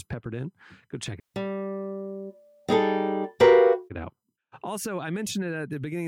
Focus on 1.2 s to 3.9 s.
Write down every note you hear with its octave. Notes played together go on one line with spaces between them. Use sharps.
G3
G3 D#4 G#4 A4
F#4 G4 A#4 B4 F5